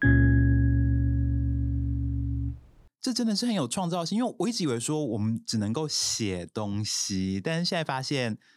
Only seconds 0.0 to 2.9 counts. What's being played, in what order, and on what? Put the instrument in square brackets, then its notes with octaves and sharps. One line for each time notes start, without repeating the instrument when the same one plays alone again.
[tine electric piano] C#2 A#2 C#4 G#6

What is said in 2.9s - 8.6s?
这真的是很有创造性，因为我一直以为说我们只能够写东西，但是现在发现